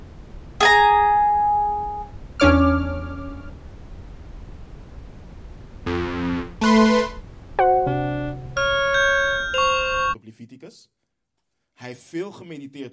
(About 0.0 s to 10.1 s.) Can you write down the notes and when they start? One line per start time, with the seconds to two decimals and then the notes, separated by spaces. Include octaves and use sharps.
0.61 G#4 G#5 A#5
2.40 E2 C#4 D4 C#5 D6 F6
5.86 F2
6.61 A3 B4 C6
7.59 F#4 C5 F#5
7.86 C3 D4
8.57 C#5 F6
8.94 G6
9.54 C5 C#6 F7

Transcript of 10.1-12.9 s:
op Leviticus. Hij heeft veel gemediteerd